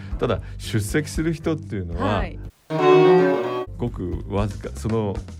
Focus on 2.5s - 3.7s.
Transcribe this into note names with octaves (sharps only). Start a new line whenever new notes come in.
D#3
D3 F#4
D#3
F3
C#3
A#2
B2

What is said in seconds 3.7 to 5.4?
ごくわずかその